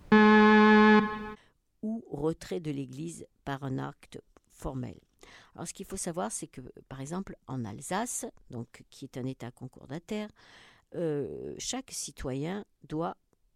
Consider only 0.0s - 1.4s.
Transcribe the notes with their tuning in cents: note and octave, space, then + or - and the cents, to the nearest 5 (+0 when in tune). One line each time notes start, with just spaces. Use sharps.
G#3 +45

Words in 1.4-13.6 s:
ou retrait de l'Église par un acte formel? Alors ce qu'il faut savoir, c'est que par exemple en Alsace, donc qui est un État concordataire, euh, chaque citoyen doit